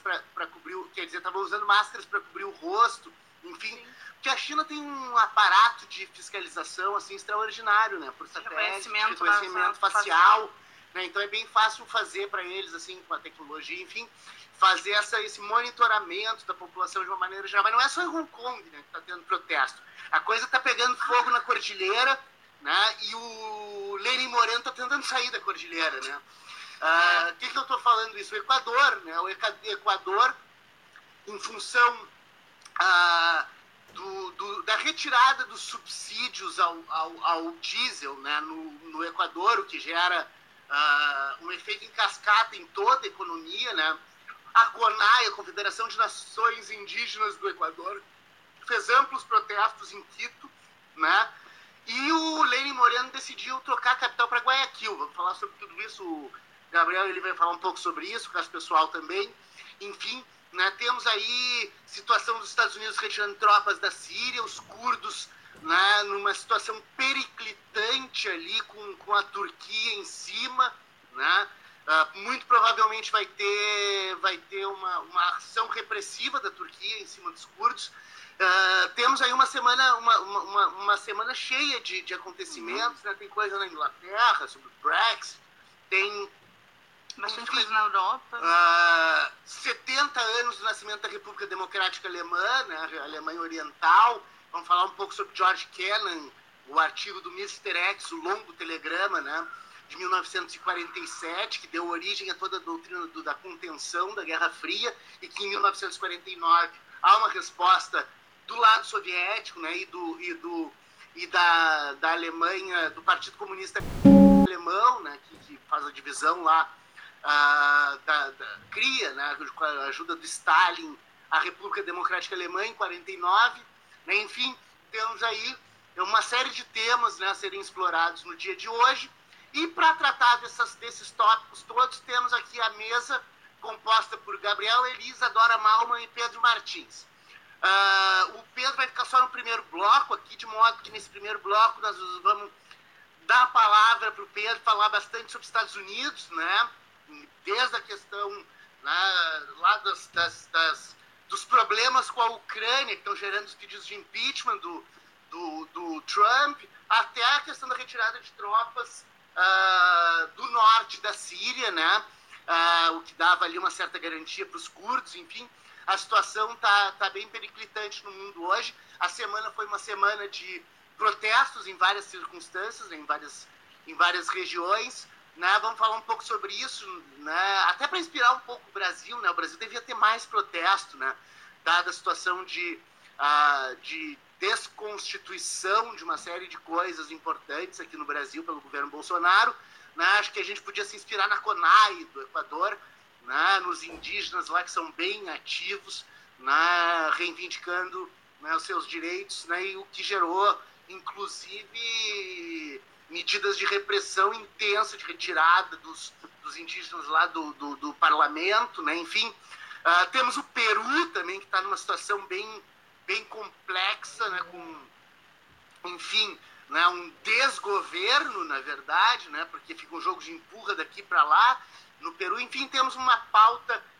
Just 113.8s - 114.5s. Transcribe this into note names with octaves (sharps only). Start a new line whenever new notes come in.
G3 C#4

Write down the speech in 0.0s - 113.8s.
para cobrir, o- quer dizer, estavam usando máscaras para cobrir o rosto, enfim. Porque a China tem um aparato de fiscalização assim extraordinário, né? Por satélite, Reconhecimento reconhecimento facial. facial, né? Então é bem fácil fazer para eles assim com a tecnologia, enfim, fazer essa, esse monitoramento da população de uma maneira geral. Mas não é só em Hong Kong, né, que está tendo protesto. A coisa está pegando fogo na cordilheira, né? E o Lenin Moreno está tentando sair da cordilheira, né? Ah, O que, que eu estou falando isso? O Equador, né? O Equador, em função ah, do, do- da retirada dos subsídios ao, ao, ao diesel né? no, no Equador, o que gera ah, um efeito em cascata em toda a economia, né? A CONAI, a Confederação de Nações Indígenas do Equador, fez amplos protestos em Quito, né? E o, governo decidiu trocar a capital para Guayaquil. Vamos falar sobre tudo isso. O Gabriel ele vai falar um pouco sobre isso, o caso pessoal também. Enfim, né, temos aí situação dos Estados Unidos retirando tropas da Síria, os curdos né, numa situação periclitante ali com, com a Turquia em cima. Né? Uh, muito provavelmente vai ter, vai ter uma, uma ação repressiva da Turquia em cima dos curdos. Uh, temos aí uma semana, uma, uma, uma semana cheia de, de acontecimentos, uhum. né? tem coisa na Inglaterra sobre o Brexit, tem bastante coisa na Europa. Uh, ah, 70 anos do nascimento da República Democrática Alemã, né? a Alemanha Oriental. Vamos falar um pouco sobre George Kennan, o artigo do Mr. X, o longo telegrama, né? de 1947, que deu origem a toda a doutrina do, da contenção da Guerra Fria, e que em 1949 há uma resposta do lado soviético né, e, do, e, do, e da, da Alemanha, do Partido Comunista